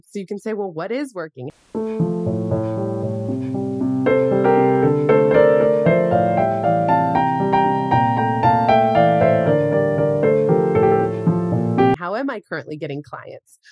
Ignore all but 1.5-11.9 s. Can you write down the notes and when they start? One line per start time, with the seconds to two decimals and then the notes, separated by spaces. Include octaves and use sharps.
1.75 A3
2.00 F3
2.26 A2
2.51 A2
2.77 G3
3.03 A2
3.28 C3
3.54 G3
3.81 C3
4.06 C3 A4 C5
4.31 G3
4.44 G4 A#4
4.57 C3
4.83 D3 A4
5.09 A3 A4 C5
5.31 C5
5.34 D3 A#4 D5
5.60 A3 A#4 D5
5.85 F3 C5 E5
6.11 A2 D5 F5
6.37 G3 E5 G5
6.63 E3 D5 F5
6.89 C3 F5 A5
7.14 C3 G5 A#5
7.40 G3
7.53 G5 A#5
7.66 C3
7.91 A#2 G5 A#5
8.17 A3 G5 A#5
8.43 A#2 F5 A5
8.68 A3 E5 G5
8.94 E3 D5 F5
9.21 A2 C5 E5
9.46 D3 A#4 D5
9.71 G3 A#4 D5
9.97 D3 A#4 D5
10.23 A3 A4 C5
10.48 F3 G4 A#4
10.75 A2 A4
10.83 G4
10.92 A4
11.01 A3
11.27 F3
11.52 A#2
11.77 C3 G4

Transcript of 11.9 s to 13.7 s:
How am I currently getting clients?